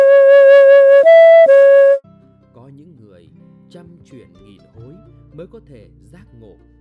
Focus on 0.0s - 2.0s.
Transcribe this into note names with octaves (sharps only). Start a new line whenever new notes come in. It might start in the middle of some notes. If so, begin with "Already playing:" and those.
Already playing: C#5
E5
C#5